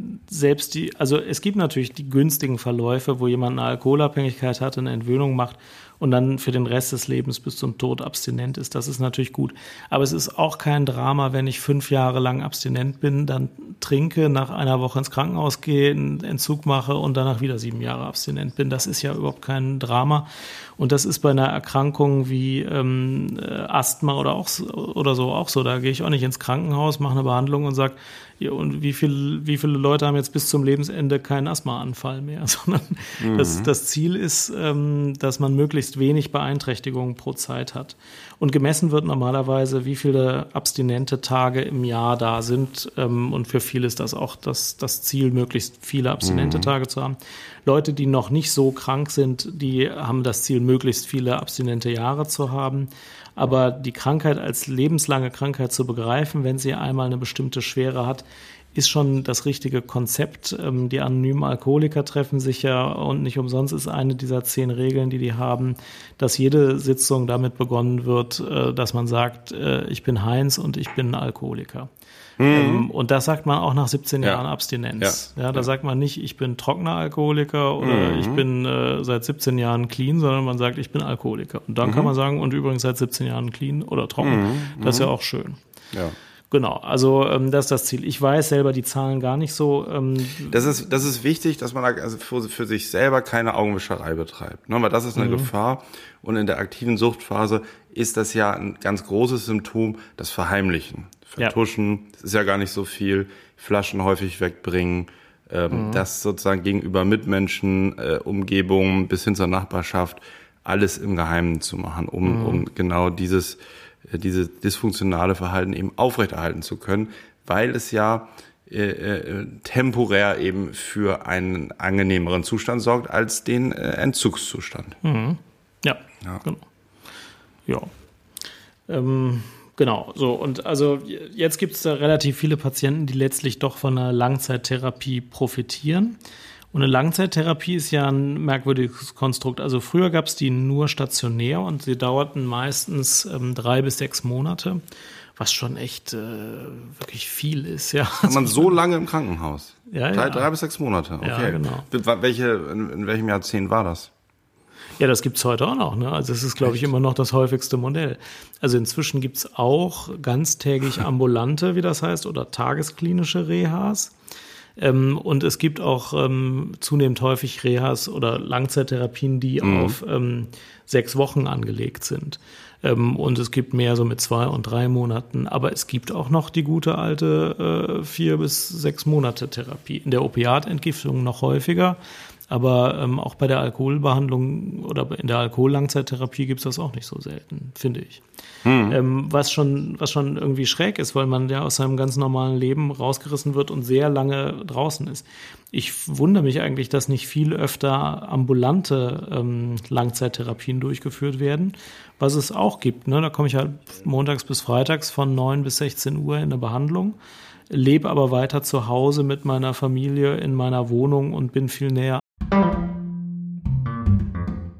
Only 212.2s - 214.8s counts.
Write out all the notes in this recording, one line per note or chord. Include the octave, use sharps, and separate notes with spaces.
E3
G3
F3
F3
C3
A#2
G2
G2
F2
F2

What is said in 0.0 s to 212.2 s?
selbst die, also es gibt natürlich die günstigen Verläufe, wo jemand eine Alkoholabhängigkeit hat, eine Entwöhnung macht und dann für den Rest des Lebens bis zum Tod abstinent ist. Das ist natürlich gut. Aber es ist auch kein Drama, wenn ich fünf Jahre lang abstinent bin, dann trinke, nach einer Woche ins Krankenhaus gehe, einen Entzug mache und danach wieder sieben Jahre abstinent bin. Das ist ja überhaupt kein Drama. Und das ist bei einer Erkrankung wie ähm, äh, Asthma oder auch oder so auch so. Da gehe ich auch nicht ins Krankenhaus, mache eine Behandlung und sage, ja, und wie, viel, wie viele Leute haben jetzt bis zum Lebensende keinen Asthmaanfall mehr? Sondern mhm. das, das Ziel ist, ähm, dass man möglichst wenig Beeinträchtigungen pro Zeit hat. Und gemessen wird normalerweise, wie viele abstinente Tage im Jahr da sind. Ähm, und für viele ist das auch das, das Ziel, möglichst viele abstinente mhm. Tage zu haben. Leute, die noch nicht so krank sind, die haben das Ziel, möglichst viele abstinente Jahre zu haben. Aber die Krankheit als lebenslange Krankheit zu begreifen, wenn sie einmal eine bestimmte Schwere hat, ist schon das richtige Konzept. Ähm, die anonymen Alkoholiker treffen sich ja und nicht umsonst ist eine dieser zehn Regeln, die die haben, dass jede Sitzung damit begonnen wird, äh, dass man sagt, äh, ich bin Heinz und ich bin Alkoholiker. Mhm. und das sagt man auch nach 17 ja. Jahren Abstinenz. Ja, ja da ja. sagt man nicht, ich bin trockener Alkoholiker oder mhm. ich bin äh, seit 17 Jahren clean, sondern man sagt, ich bin Alkoholiker. Und dann mhm. kann man sagen, und übrigens seit 17 Jahren clean oder trocken. Mhm. Das ist ja mhm. auch schön. Ja. Genau, also ähm, das ist das Ziel. Ich weiß selber die Zahlen gar nicht so. Ähm, das ist das ist wichtig, dass man also für, für sich selber keine Augenwischerei betreibt, ne? weil das ist eine mhm. Gefahr. Und in der aktiven Suchtphase ist das ja ein ganz großes Symptom, das Verheimlichen, Vertuschen. Ja. ist ja gar nicht so viel, Flaschen häufig wegbringen, ähm, mhm. das sozusagen gegenüber Mitmenschen, äh, Umgebung bis hin zur Nachbarschaft alles im Geheimen zu machen, um, mhm. um genau dieses äh, diese dysfunktionale Verhalten eben aufrechterhalten zu können, weil es ja äh, äh, temporär eben für einen angenehmeren Zustand sorgt als den äh, Entzugszustand. Mhm. Ja, ja, genau. Ja. Ähm, genau, so. Und also jetzt gibt es da relativ viele Patienten, die letztlich doch von einer Langzeittherapie profitieren. Und eine Langzeittherapie ist ja ein merkwürdiges Konstrukt. Also früher gab es die nur stationär und sie dauerten meistens ähm, drei bis sechs Monate, was schon echt äh, wirklich viel ist. Ja. Hat man so lange im Krankenhaus? Ja, drei, ja. drei bis sechs Monate. Okay. Ja, genau. Welche, in, in welchem Jahrzehnt war das? Ja, das gibt's heute auch noch. Ne? Also es ist, glaube ich, immer noch das häufigste Modell. Also inzwischen gibt's auch ganztägig ambulante, wie das heißt, oder tagesklinische Rehas. Ähm, und es gibt auch ähm, zunehmend häufig Rehas oder Langzeittherapien, die mhm. auf ähm, sechs Wochen angelegt sind. Ähm, und es gibt mehr so mit zwei und drei Monaten. Aber es gibt auch noch die gute alte äh, vier bis sechs Monate Therapie. In der Opiatentgiftung noch häufiger. Aber ähm, auch bei der Alkoholbehandlung oder in der Alkohollangzeittherapie gibt es das auch nicht so selten, finde ich. Mhm. Ähm, was, schon, was schon irgendwie schräg ist, weil man ja aus seinem ganz normalen Leben rausgerissen wird und sehr lange draußen ist. Ich wundere mich eigentlich, dass nicht viel öfter ambulante ähm, Langzeittherapien durchgeführt werden, was es auch gibt. Ne? Da komme ich halt montags bis freitags von 9 bis 16 Uhr in eine Behandlung lebe aber weiter zu Hause mit meiner Familie in meiner Wohnung und bin viel näher